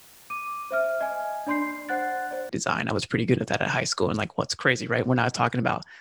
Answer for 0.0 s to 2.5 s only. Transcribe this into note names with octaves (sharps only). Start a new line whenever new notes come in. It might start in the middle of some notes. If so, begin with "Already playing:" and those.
D6 D#7
C5 E5 F6
D#5 G#5
D4 D5 B5 C6 G6 C7
C5 F#5 F#6 A6
C5 D5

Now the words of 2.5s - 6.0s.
design. I was pretty good at that at high school. And like, what's crazy, right? We're not talking about